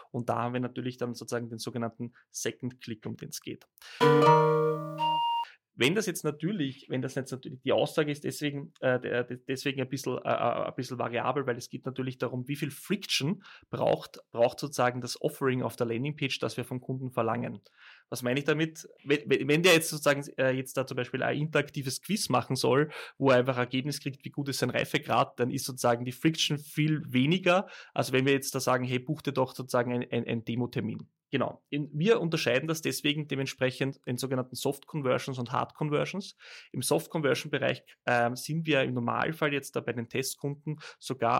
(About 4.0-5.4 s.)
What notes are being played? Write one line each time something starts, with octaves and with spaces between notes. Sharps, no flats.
D3 B3 A#4
D#3 D5
A#5